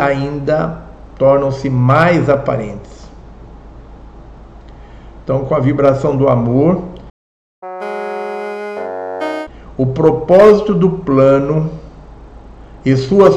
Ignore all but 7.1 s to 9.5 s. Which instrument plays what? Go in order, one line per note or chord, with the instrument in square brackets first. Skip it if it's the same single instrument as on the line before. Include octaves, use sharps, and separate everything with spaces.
[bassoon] F#3
[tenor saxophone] G#3
[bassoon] F#2
[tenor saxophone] D#4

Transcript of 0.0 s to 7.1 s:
ainda tornam-se mais aparentes. Então, com a vibração do amor,